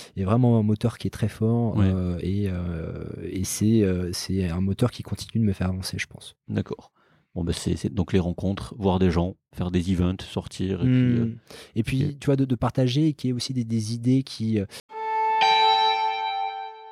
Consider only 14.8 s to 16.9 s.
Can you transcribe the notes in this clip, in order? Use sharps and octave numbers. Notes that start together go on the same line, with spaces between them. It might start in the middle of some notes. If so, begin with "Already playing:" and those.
A4
G5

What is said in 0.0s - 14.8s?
est vraiment un moteur qui est très fort. Ouais. et euh, et c'est euh, c'est un moteur qui continue de me faire avancer, je pense. D'accord. Bon bah c'est donc les rencontres, voir des gens, faire des events, sortir et puis euh, Mm. Et puis, ok. tu vois, de, de partager et qu'il y ait aussi des, des idées qui,